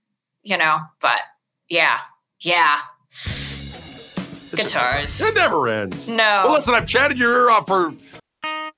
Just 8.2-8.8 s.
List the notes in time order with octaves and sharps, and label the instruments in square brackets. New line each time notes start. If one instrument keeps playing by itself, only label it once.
[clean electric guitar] D#4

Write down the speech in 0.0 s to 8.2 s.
you know. But yeah, yeah, guitars. It never ends. No. Well, listen, I've chatted your ear off for